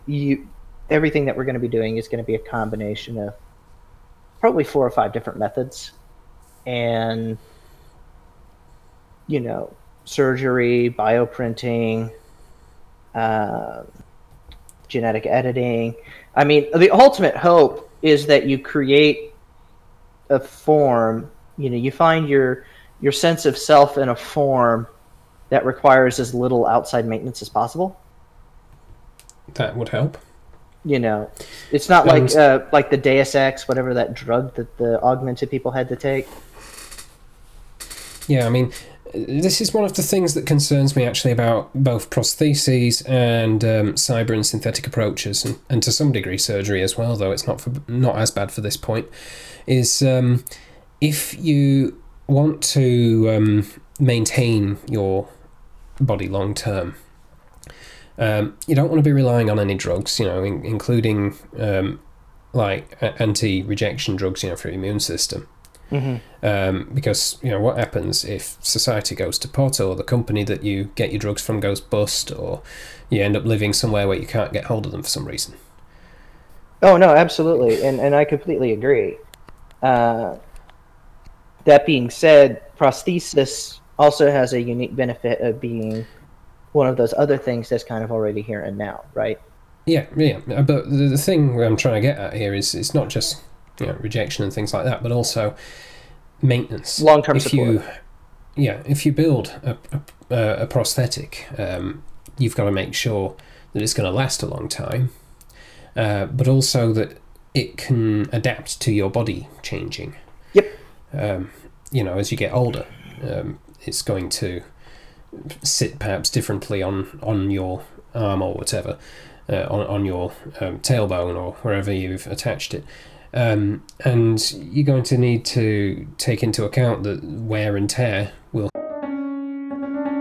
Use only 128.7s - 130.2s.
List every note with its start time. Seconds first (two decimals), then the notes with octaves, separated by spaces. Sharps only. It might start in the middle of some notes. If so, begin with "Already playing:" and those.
128.75 D#4
128.90 D4
129.02 C#4
129.71 C#4
129.83 C#4
129.94 D4
130.05 C#4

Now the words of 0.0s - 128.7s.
You, everything that we're going to be doing is going to be a combination of probably four or five different methods, and you know, surgery, bioprinting, uh, genetic editing. I mean, the ultimate hope is that you create a form. You know, you find your your sense of self in a form that requires as little outside maintenance as possible. That would help. You know, it's not like uh, like the Deus Ex, whatever that drug that the augmented people had to take. Yeah, I mean, this is one of the things that concerns me actually about both prostheses and um, cyber and synthetic approaches, and, and to some degree surgery as well. Though it's not for, not as bad for this point, is um, if you want to um, maintain your body long term. Um, you don't want to be relying on any drugs, you know, in, including um, like anti-rejection drugs, you know, for your immune system. Mm-hmm. Um, because you know what happens if society goes to pot, or the company that you get your drugs from goes bust, or you end up living somewhere where you can't get hold of them for some reason. Oh no, absolutely, and and I completely agree. Uh, that being said, prosthesis also has a unique benefit of being one of those other things that's kind of already here and now, right? Yeah, yeah. But the, the thing I'm trying to get at here is it's not just you know, rejection and things like that, but also maintenance. Long term support. You, yeah, if you build a, a, a prosthetic, um, you've got to make sure that it's going to last a long time, uh, but also that it can adapt to your body changing. Yep. Um, you know, as you get older, um, it's going to sit perhaps differently on on your arm or whatever, uh, on on your um, tailbone or wherever you've attached it. Um, and you're going to need to take into account that wear and tear will